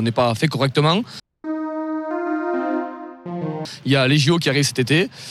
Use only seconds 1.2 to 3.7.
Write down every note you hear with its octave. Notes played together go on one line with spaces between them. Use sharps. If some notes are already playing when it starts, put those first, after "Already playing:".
D#4
F4
D#4
D#4
C4
C4
F3
D#3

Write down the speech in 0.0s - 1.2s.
n'est pas fait correctement,